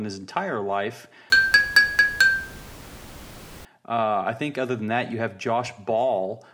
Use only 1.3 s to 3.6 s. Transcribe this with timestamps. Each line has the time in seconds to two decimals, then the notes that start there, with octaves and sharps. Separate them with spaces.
1.32 G6
1.54 G#6
1.76 G#6
1.99 G#6
2.20 G6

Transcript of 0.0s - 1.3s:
his entire life.